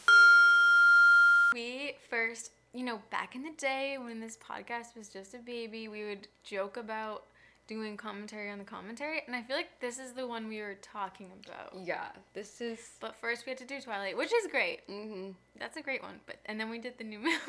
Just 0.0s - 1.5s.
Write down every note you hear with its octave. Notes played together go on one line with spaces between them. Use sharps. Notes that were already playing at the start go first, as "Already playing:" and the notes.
F6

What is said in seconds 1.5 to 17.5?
we first, you know, back in the day when this podcast was just a baby, we would joke about doing commentary on the commentary, and I feel like this is the one we were talking about. yeah. This is. But first we had to do Twilight, which is great. hmm That's a great one. But and then we did the new